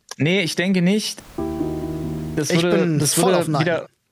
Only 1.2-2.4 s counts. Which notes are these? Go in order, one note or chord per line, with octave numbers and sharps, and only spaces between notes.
D#2 E4 G4
D#3 D#4 F#4
D#3 E4
D#2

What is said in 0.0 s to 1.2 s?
Nee, ich denke nicht.